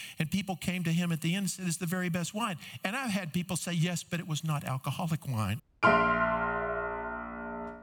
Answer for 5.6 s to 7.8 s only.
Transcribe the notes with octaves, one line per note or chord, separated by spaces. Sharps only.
A#1 E5 C6 F6 D7